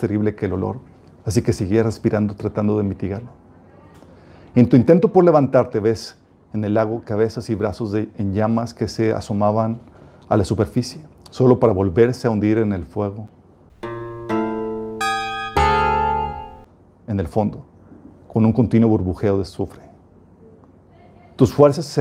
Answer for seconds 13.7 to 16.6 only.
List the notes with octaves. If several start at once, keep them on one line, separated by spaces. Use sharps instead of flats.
A#2
A2 E5 F5
G5 D#6 G#6
D2 C4 F#4 G#4 A4 F6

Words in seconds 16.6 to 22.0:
en el fondo con un continuo burbujeo de azufre. Tus fuerzas se